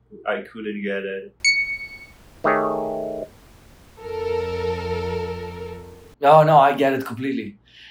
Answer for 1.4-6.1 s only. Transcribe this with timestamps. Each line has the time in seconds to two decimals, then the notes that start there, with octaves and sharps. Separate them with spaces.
1.45 C#7
2.44 D#3 A3 G4 G#4 C#5
4.00 F2 A4 A#4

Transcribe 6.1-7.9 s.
No, no, I get it completely.